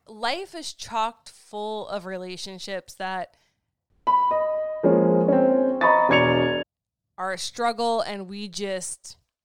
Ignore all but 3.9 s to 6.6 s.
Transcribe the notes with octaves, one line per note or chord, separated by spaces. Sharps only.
B5
D#5
F3 G#3 A#3 C#4
C4 C#4
D#5 A#5 B5 C#6 D#6 A6
E1 D5 G#6 C#7 F7